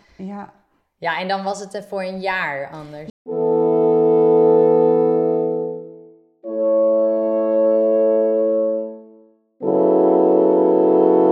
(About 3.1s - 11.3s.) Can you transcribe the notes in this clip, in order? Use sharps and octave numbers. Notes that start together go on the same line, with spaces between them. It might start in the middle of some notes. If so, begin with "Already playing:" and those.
E3 B3 E4 A4
A3 E4 A4 C#5
C#3 F#3 B3 E4 A4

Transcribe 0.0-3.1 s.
Ja, Ja, en dan was het er voor een jaar anders.